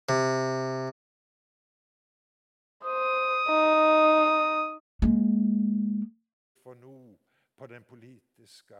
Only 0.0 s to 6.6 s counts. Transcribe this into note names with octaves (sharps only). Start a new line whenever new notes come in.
C3
C5 D#6
D#4
G#3 A#3